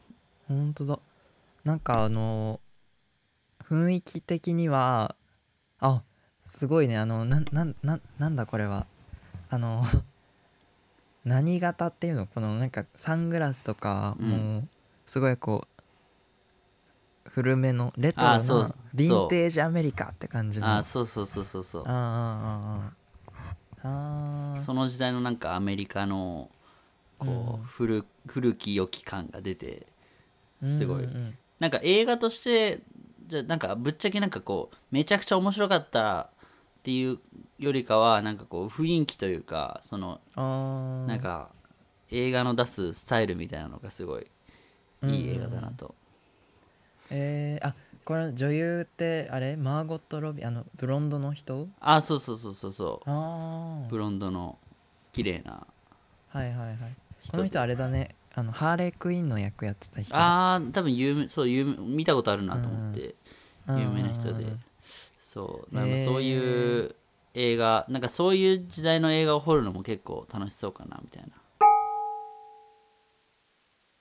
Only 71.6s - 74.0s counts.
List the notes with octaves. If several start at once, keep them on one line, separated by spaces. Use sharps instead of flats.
A4 G5 G#5